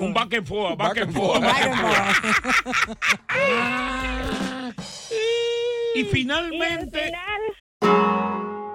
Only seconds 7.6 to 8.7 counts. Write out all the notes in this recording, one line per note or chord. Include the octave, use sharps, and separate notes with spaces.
F#2 F#3 G#3 B3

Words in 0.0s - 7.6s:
Un back and forth, back, Back and and forth. back and forth. Y Y al finalmente, final,